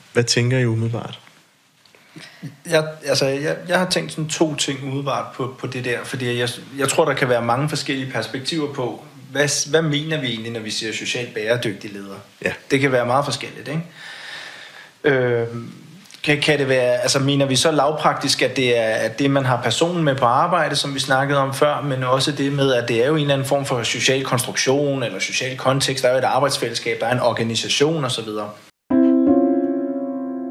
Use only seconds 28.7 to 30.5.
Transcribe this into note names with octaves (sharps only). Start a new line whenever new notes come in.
C4 E4
C#4 F4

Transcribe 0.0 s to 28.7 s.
Hvad tænker I umiddelbart? Jeg, altså, jeg, jeg har tænkt sådan to ting umiddelbart på, på det der, fordi jeg, jeg tror, der kan være mange forskellige perspektiver på, hvad, hvad mener vi egentlig, når vi siger socialt bæredygtig leder? Ja. Det kan være meget forskelligt, ikke? Øh, kan, kan det være, altså mener vi så lavpraktisk, at det er at det, man har personen med på arbejde, som vi snakkede om før, men også det med, at det er jo en eller anden form for social konstruktion eller social kontekst, der er jo et arbejdsfællesskab, der er en organisation osv.